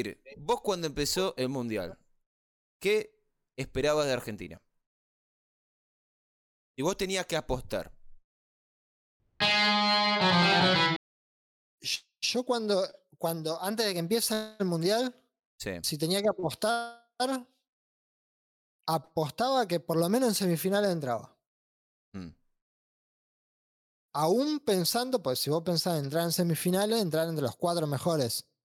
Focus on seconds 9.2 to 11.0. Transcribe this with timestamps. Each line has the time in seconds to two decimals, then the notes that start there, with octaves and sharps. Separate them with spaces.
9.42 G#3
10.21 F#3
10.32 F3
10.42 G3
10.52 F3
10.62 F#3
10.75 E3